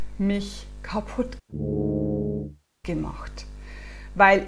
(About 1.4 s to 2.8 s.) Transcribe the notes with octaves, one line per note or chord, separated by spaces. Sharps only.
D2 G#2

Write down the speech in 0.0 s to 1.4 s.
mich kaputt